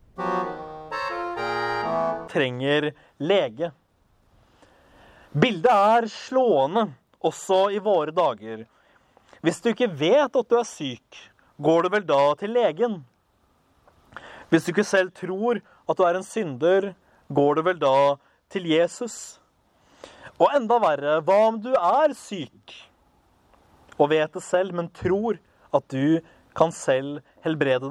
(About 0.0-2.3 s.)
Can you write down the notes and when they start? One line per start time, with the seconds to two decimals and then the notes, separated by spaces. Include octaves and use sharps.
0.18 F3 F#3 B3 F#4 G4
0.42 D#3
0.91 A4 C5 C#5 A5 A#5
1.10 F4
1.37 A#2 G#4 A#4 G5 A#5
1.83 E3 A3 B3